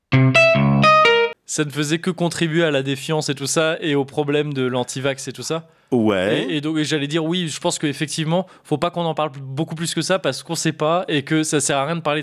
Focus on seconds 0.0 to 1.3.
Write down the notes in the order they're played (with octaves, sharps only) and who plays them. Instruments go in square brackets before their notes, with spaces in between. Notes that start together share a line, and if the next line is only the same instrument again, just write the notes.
[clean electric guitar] C3
E5
C#2
D#5
A#4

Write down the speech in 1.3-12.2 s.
Ça ne faisait que contribuer à la défiance et tout ça, et au problème de l'antivax et tout ça. Ouais. Et, et donc j'allais dire oui, je pense qu'effectivement, faut pas qu'on en parle beaucoup plus que ça parce qu'on sait pas et que ça sert à rien de parler